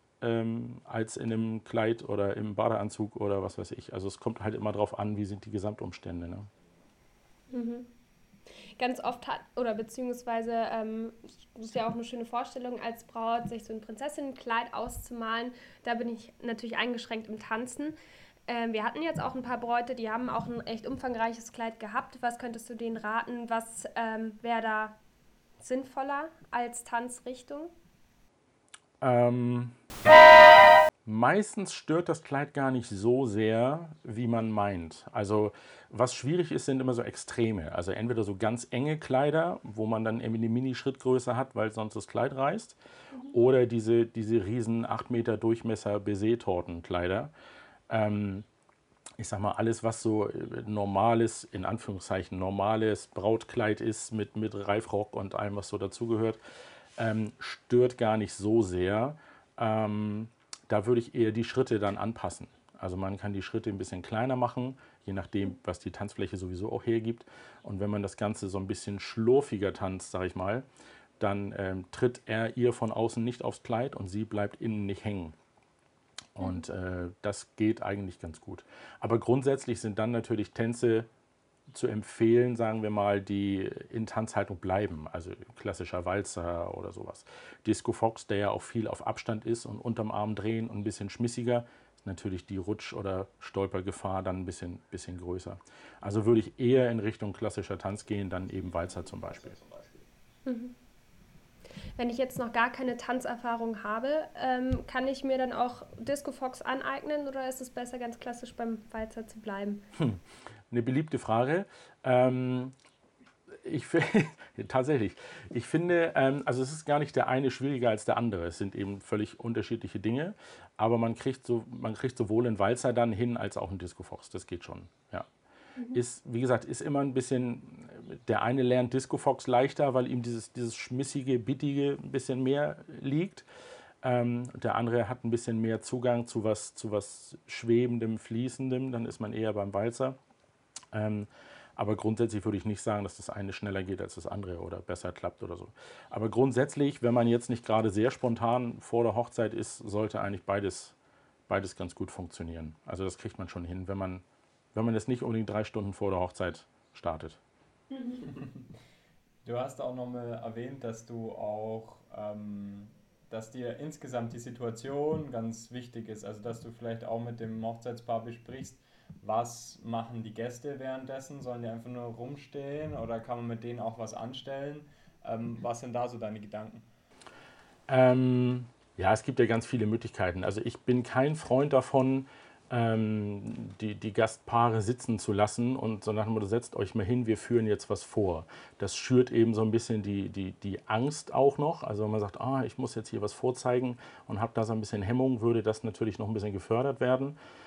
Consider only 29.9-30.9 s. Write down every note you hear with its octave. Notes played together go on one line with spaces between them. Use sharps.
D#5 F5 G5 A#5 B5